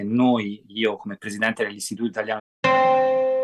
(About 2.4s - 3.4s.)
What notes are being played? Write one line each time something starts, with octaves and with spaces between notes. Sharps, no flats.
C4